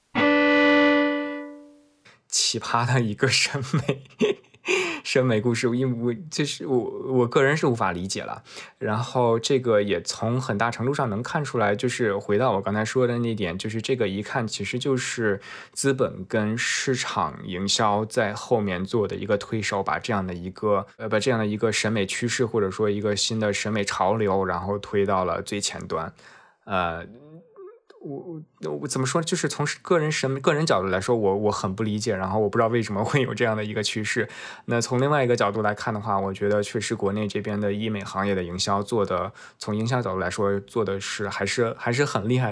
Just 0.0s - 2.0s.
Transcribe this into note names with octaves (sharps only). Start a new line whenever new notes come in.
D4 B4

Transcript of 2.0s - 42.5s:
奇葩的一个审美。审美故事，因为我就是我我个人是无法理解了。然后这个也从很大程度上能看出来，就是回到我刚才说的那点，就是这个一看其实就是资本跟市场营销在后面做的一个推手，把这样的一个呃把这样的一个审美趋势或者说一个新的审美潮流，然后推到了最前端。呃，我我我怎么说？就是从个人审个人角度来说，我我很不理解。然后我不知道为什么会有这样的一个趋势。那从另外一个角度来看的话，我觉得确实国内这边的医美行业的营销做的，从营销角度来说做的是还是还是很厉害。